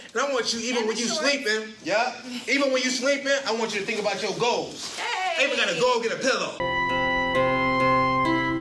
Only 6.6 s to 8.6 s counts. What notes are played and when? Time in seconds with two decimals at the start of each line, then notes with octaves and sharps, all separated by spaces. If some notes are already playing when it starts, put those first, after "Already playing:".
Already playing: C3 F3 B5
6.89 C3
7.35 C3 C6
7.80 C3
8.25 E4 B5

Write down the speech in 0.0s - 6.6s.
And I want you, even when you shorts. sleeping, yeah, even when you sleeping, I want you to think about your goals. I even got a Go get a pillow.